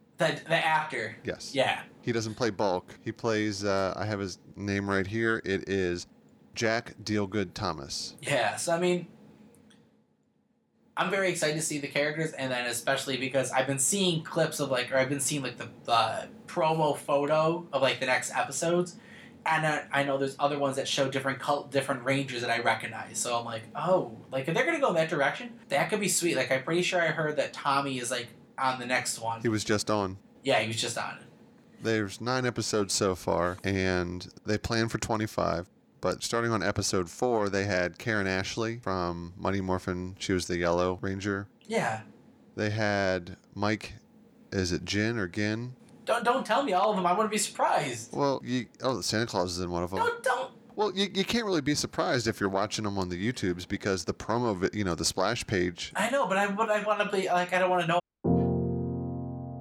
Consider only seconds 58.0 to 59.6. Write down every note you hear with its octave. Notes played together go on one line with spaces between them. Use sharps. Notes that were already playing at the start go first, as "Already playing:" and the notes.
F2 C3 F3 A#3